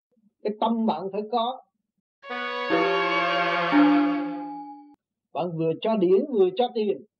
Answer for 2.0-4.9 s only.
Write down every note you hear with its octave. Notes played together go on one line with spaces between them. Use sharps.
B3 C#5
F3 E4 G4 B4
D4 G#5